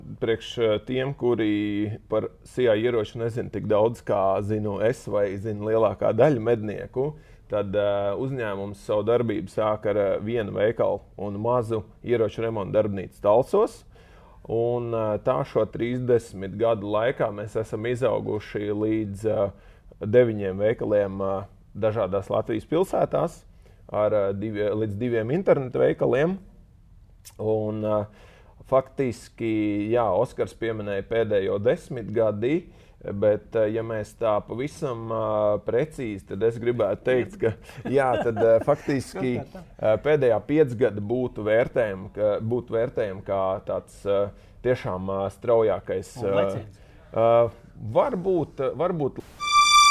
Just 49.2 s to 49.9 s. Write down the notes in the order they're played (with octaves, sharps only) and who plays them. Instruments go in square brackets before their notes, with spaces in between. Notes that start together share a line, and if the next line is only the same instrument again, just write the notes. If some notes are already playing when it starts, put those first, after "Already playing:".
[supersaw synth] D6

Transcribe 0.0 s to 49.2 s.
priekš eh, tiem, kuri par SIA ieroču nezina tik daudz, kā zinu es vai zinu lielākā daļa mednieku, tad uh, uzņēmums savu darbību sāk ar uh, vienu veikalu un mazu ieroču remontu darbnīcu Talsos. Un, tā šo 30 gadu laikā mēs esam izauguši līdz deviņiem veikaliem dažādās Latvijas pilsētās, ar uh, divi, līdz diviem internetu veikaliem. Un, uh, faktiski, jā, Oskars pieminēja pēdējo desmitgadi, bet, uh, ja mēs tā pavisam uh, precīzi, tad es gribētu teikt, ka jā, tad, uh, faktiski uh, pēdējā piecgada būtu vērtējama, ka, būtu vērtējama kā tāds uh, tiešām uh, straujākais. Uh, varbūt, varbūt